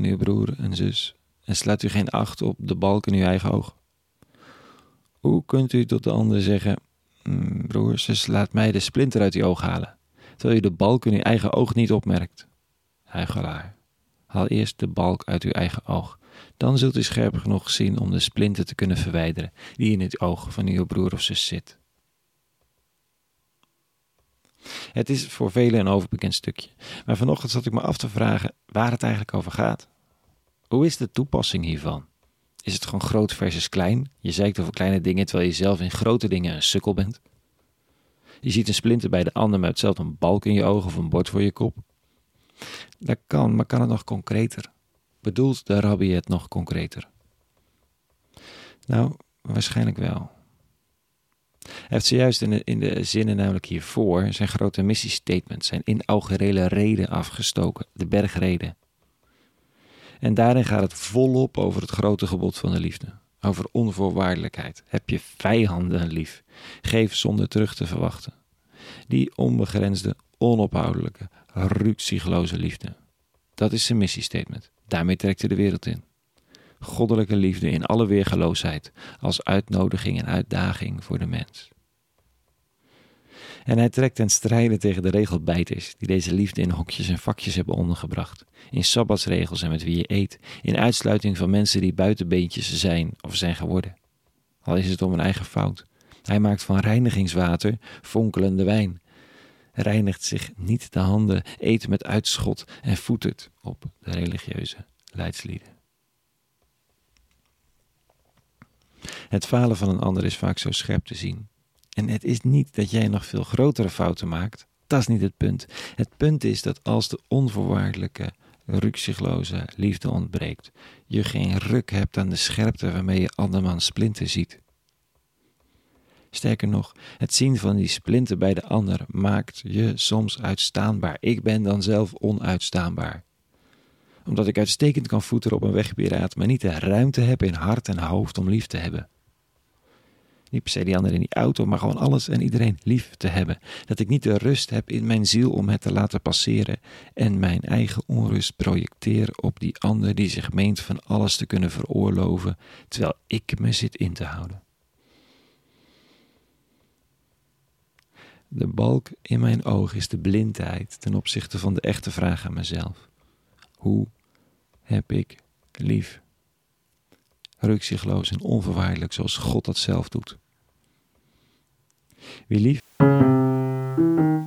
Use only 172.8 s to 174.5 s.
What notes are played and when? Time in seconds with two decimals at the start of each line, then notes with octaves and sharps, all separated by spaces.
173.00 C#3
173.20 C3
173.97 E3
174.17 D#3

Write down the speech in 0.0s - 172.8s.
uw broer en zus en slaat u geen acht op de balk in uw eigen oog? Hoe kunt u tot de ander zeggen: Mm, broer, zus, laat mij de splinter uit je oog halen, terwijl je de balk in je eigen oog niet opmerkt. Huigelaar, haal eerst de balk uit uw eigen oog. Dan zult u scherp genoeg zien om de splinter te kunnen verwijderen die in het oog van uw broer of zus zit. Het is voor velen een overbekend stukje, maar vanochtend zat ik me af te vragen waar het eigenlijk over gaat. Hoe is de toepassing hiervan? Is het gewoon groot versus klein? Je zeikt over kleine dingen terwijl je zelf in grote dingen een sukkel bent. Je ziet een splinter bij de ander met hetzelfde een balk in je ogen of een bord voor je kop. Dat kan, maar kan het nog concreter? Bedoelt de rabbi het nog concreter? Nou, waarschijnlijk wel. Hij heeft zojuist in de, in de zinnen namelijk hiervoor zijn grote missiestatement, zijn inaugurele reden afgestoken, de bergreden. En daarin gaat het volop over het grote gebod van de liefde. Over onvoorwaardelijkheid. Heb je vijanden lief. Geef zonder terug te verwachten. Die onbegrensde, onophoudelijke, ruksigloze liefde. Dat is zijn missiestatement. Daarmee trekt hij de wereld in. Goddelijke liefde in alle weergeloosheid, als uitnodiging en uitdaging voor de mens. En hij trekt ten strijde tegen de regelbijters die deze liefde in hokjes en vakjes hebben ondergebracht. In sabbatsregels en met wie je eet. In uitsluiting van mensen die buitenbeentjes zijn of zijn geworden. Al is het om een eigen fout. Hij maakt van reinigingswater fonkelende wijn. Reinigt zich niet de handen, eet met uitschot en voetert op de religieuze leidslieden. Het falen van een ander is vaak zo scherp te zien en het is niet dat jij nog veel grotere fouten maakt. Dat is niet het punt. Het punt is dat als de onvoorwaardelijke, rukzichtloze liefde ontbreekt, je geen ruk hebt aan de scherpte waarmee je andermans splinter ziet. Sterker nog, het zien van die splinter bij de ander maakt je soms uitstaanbaar. Ik ben dan zelf onuitstaanbaar. Omdat ik uitstekend kan voeteren op een wegpiraat, maar niet de ruimte heb in hart en hoofd om lief te hebben. Niet per se die ander in die auto, maar gewoon alles en iedereen lief te hebben. Dat ik niet de rust heb in mijn ziel om het te laten passeren en mijn eigen onrust projecteer op die ander die zich meent van alles te kunnen veroorloven, terwijl ik me zit in te houden. De balk in mijn oog is de blindheid ten opzichte van de echte vraag aan mezelf. Hoe heb ik lief? Rukzichtloos en onverwaardelijk zoals God dat zelf doet. Wie lief